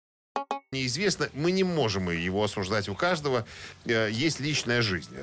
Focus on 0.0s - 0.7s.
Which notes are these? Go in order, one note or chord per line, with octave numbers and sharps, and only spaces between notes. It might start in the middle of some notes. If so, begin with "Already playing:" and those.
C#4
C#4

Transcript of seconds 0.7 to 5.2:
неизвестно. Мы не можем его осуждать. У каждого э, есть личная жизнь.